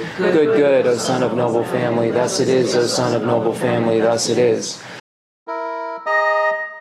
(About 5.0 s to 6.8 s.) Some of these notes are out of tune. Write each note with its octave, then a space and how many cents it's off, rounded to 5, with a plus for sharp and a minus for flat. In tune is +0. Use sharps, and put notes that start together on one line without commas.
E4 +0 A#4 +0
G#4 -30 D#5 +5 A#5 +0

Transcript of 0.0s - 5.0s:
Good, good, O son of noble family, thus it is, O son of noble family, thus it is.